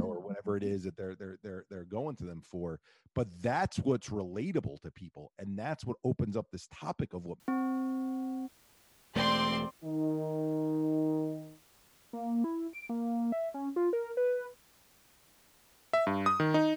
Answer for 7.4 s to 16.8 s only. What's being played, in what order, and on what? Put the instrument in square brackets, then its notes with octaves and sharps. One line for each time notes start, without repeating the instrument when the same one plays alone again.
[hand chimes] C4
[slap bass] E1 A3 [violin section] C4 D5 C6
[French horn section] D#3 D#4
[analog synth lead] A#3
E4
D7
A#3
E5
C#4
F4
A#4
B4
[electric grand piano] E5
G2
D#6
D#3
D#4